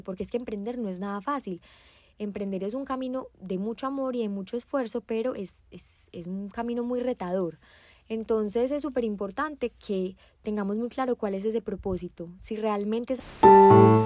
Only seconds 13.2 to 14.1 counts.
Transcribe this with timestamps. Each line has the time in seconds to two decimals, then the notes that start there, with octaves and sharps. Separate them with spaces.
13.43 G3 A5
13.70 A2